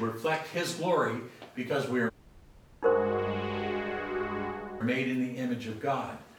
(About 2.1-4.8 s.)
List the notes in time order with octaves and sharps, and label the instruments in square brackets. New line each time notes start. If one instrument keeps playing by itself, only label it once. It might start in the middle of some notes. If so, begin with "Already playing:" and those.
[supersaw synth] G2 G#3 F#4 [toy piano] D#4 A#4 C5